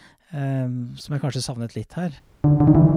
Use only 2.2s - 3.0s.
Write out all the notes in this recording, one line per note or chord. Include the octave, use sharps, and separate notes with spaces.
D3
D3
D#3
E3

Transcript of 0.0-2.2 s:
Ehm, som jeg kanskje savnet litt her.